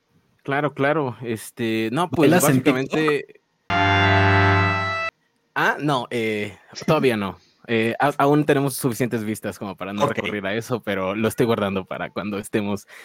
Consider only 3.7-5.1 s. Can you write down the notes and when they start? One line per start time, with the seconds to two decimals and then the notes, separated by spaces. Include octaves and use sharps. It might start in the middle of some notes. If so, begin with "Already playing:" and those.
Already playing: G2 F3 F5
4.02 E5